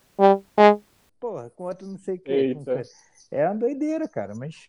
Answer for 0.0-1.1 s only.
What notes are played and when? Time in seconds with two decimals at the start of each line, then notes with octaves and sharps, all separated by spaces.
0.20 G3
0.58 G#3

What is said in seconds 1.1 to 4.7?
Porra, com outro não sei o que. É uma doideira, cara, mas...